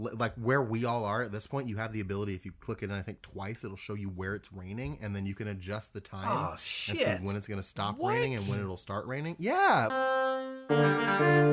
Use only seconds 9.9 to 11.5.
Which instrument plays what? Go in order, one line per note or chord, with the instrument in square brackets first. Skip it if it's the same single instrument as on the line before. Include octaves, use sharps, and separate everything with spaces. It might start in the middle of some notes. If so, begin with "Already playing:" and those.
Already playing: [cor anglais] C4
[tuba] D3 [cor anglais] A#3
[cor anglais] G3
A#3
G3
[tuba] D3 [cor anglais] F4